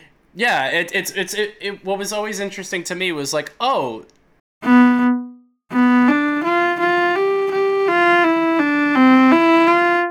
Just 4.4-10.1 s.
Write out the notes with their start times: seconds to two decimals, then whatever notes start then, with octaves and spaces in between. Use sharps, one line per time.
4.64 B3
5.72 B3
6.08 D4
6.44 F4
6.80 F4
7.16 G4
7.52 G4
7.87 F4
8.23 E4
8.59 D4
8.95 C4
9.32 E4
9.67 F4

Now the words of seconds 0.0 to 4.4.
yeah, it, it's it's it, it. What was always interesting to me was like, oh,